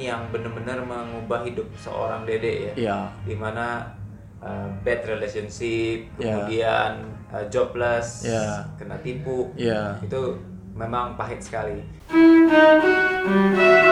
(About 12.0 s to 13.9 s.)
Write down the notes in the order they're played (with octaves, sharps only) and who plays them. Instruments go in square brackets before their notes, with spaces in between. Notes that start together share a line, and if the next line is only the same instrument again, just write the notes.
[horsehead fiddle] E4
D#4
F#4
G3
F#4 E5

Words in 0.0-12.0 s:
yang benar-benar mengubah hidup seorang Dede ya. Iya Di mana uh, bad relationship, Iya. kemudian uh, jobless, Iya. kena tipu. Iya. Itu memang pahit sekali.